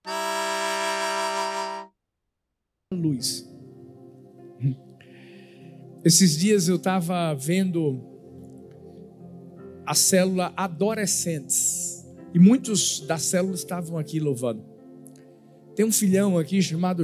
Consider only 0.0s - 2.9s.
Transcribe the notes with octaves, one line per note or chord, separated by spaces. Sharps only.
G3 E4 A#5